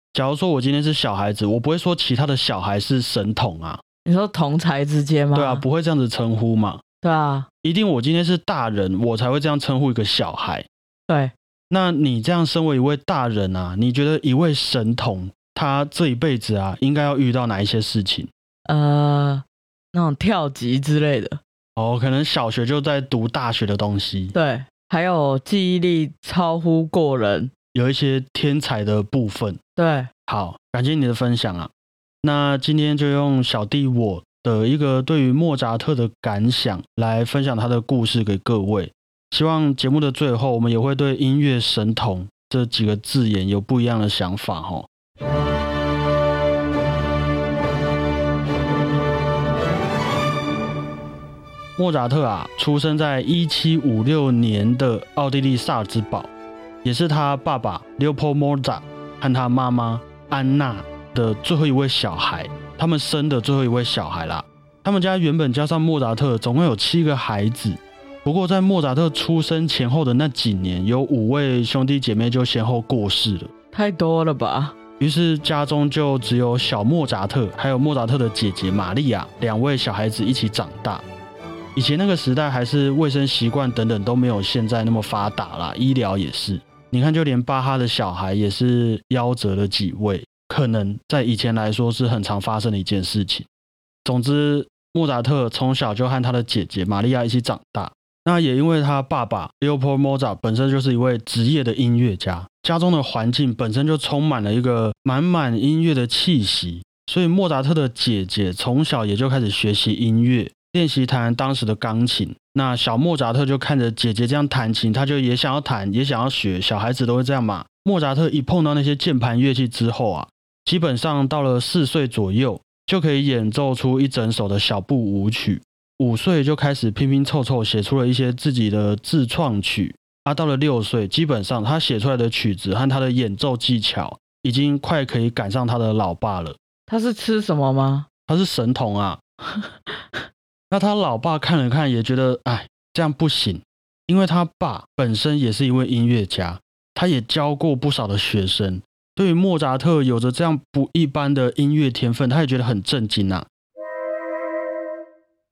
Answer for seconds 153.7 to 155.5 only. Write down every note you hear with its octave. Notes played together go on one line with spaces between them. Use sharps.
E4 C5 D#5